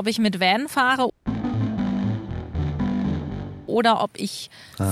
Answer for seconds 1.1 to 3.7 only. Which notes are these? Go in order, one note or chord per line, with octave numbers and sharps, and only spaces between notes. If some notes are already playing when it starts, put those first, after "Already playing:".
A1 A3 C4
B3 D4
A2
A3 C4
A1 G3 B3
A2
E1
E2 D3
E1 G3 B3
E2 D3
G1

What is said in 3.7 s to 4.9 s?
oder ob ich ah.